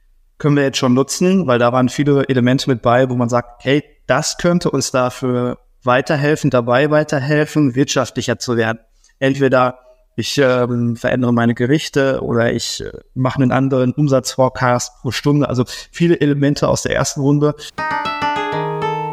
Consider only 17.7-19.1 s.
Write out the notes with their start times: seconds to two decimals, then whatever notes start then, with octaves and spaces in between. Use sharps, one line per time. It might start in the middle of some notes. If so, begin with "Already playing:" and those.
17.78 D#4
17.91 D4
18.05 E5
18.22 D4
18.36 G#4
18.52 D#3
18.82 A4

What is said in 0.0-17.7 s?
können wir jetzt schon nutzen, weil da waren viele Elemente mit bei, wo man sagt, hey, das könnte uns dafür weiterhelfen, dabei weiterhelfen, wirtschaftlicher zu werden. Entweder ich ähm, verändere meine Gerichte oder ich äh, mache einen anderen Umsatzforecast pro Stunde. Also viele Elemente aus der ersten Runde